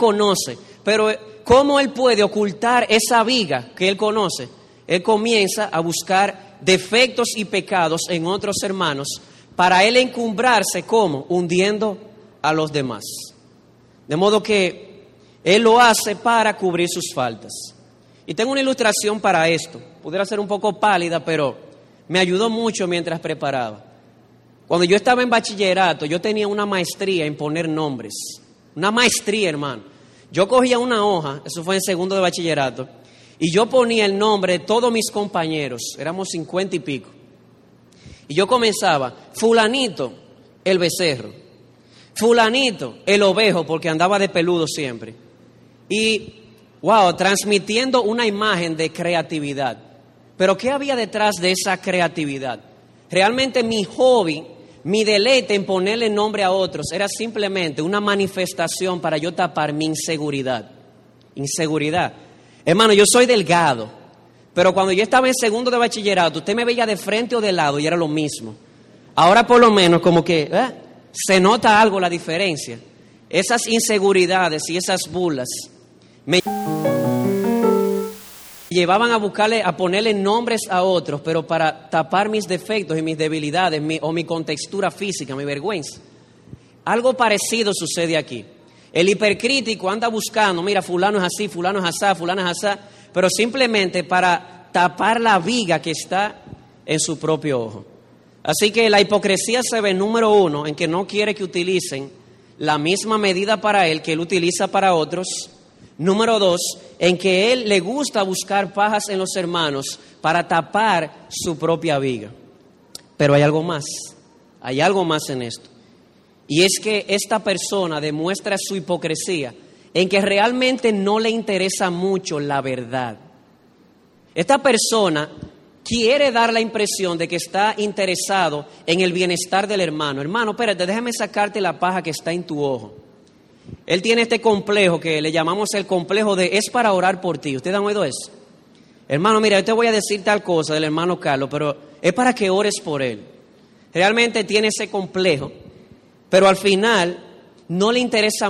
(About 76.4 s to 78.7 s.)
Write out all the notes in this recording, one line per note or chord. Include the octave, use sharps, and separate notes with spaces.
G#3 G5
D#3
B2 C#5
B2
G3
A#3
G3 A4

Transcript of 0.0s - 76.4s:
conoce. Pero ¿cómo él puede ocultar esa viga que él conoce? Él comienza a buscar defectos y pecados en otros hermanos para él encumbrarse como hundiendo a los demás. De modo que él lo hace para cubrir sus faltas. Y tengo una ilustración para esto. Pudiera ser un poco pálida, pero me ayudó mucho mientras preparaba. Cuando yo estaba en bachillerato, yo tenía una maestría en poner nombres. Una maestría, hermano. Yo cogía una hoja, eso fue en segundo de bachillerato, y yo ponía el nombre de todos mis compañeros, éramos cincuenta y pico. Y yo comenzaba, fulanito, el becerro, fulanito, el ovejo, porque andaba de peludo siempre. Y, wow, transmitiendo una imagen de creatividad. Pero ¿qué había detrás de esa creatividad? Realmente mi hobby mi deleite en ponerle nombre a otros era simplemente una manifestación para yo tapar mi inseguridad. Inseguridad. Hermano, yo soy delgado, pero cuando yo estaba en segundo de bachillerato, usted me veía de frente o de lado y era lo mismo. Ahora por lo menos como que ¿eh? se nota algo la diferencia. Esas inseguridades y esas burlas me